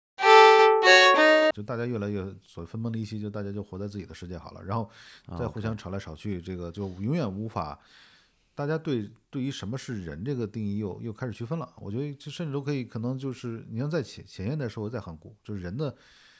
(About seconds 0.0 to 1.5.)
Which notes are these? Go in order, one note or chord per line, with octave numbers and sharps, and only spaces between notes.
G4 A4
F#4 C#5
D#4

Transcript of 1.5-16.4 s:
就大家越来越所谓分崩离析，就大家就活在自己的世界好了，然后再互相吵来吵去，这个就永远无法。大家对对于什么是人这个定义又又开始区分了。我觉得就甚至都可以，可能就是你像在前前现代社会再很古，就是人的